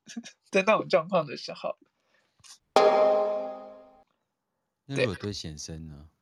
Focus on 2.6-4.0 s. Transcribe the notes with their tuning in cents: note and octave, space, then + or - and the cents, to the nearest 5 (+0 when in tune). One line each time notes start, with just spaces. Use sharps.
G#3 +0 C4 +0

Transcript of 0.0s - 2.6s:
在那种状况的时候，